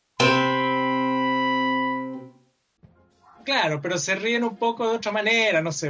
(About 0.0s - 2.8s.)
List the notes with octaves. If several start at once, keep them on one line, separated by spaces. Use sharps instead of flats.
C3 C4 B5